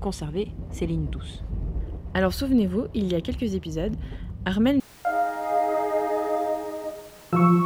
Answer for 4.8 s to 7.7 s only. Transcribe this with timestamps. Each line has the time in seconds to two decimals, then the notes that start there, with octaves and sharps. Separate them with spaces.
5.05 D#4 G#4 D#5 F5
7.33 F3 C#6 E6